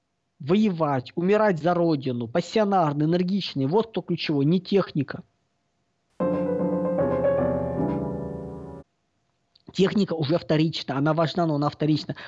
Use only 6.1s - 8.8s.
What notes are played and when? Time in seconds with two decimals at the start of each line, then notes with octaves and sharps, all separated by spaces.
6.20 F#2 D3 F3 C5
6.33 C5
6.46 B4
6.59 F#2 D3 F3 C5
6.72 C5
6.85 C5
6.98 E2 C3 F3 C#5
7.11 C5
7.24 C#5
7.37 E2 C3 F3 D5
7.77 D2 C#3 E3 G3